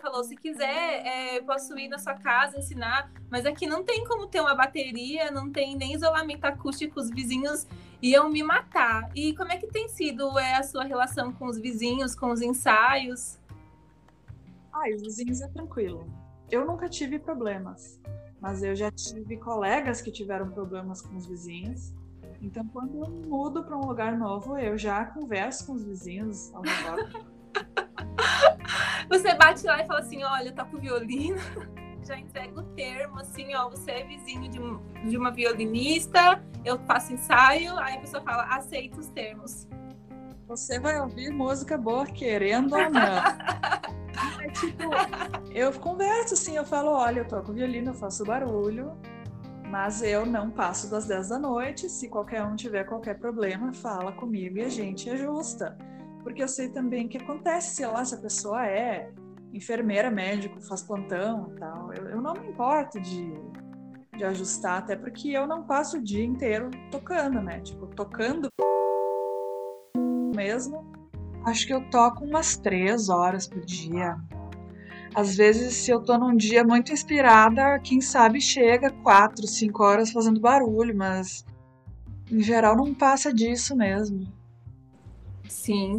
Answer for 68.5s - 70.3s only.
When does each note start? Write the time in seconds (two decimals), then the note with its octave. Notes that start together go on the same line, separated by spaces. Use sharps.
68.59 G4 B4 D5 A5
69.95 B3 E4 B4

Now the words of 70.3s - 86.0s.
mesmo. Acho que eu toco umas três horas por dia. Às vezes, se eu tô num dia muito inspirada, quem sabe chega quatro, cinco horas fazendo barulho, mas em geral não passa disso mesmo. Sim,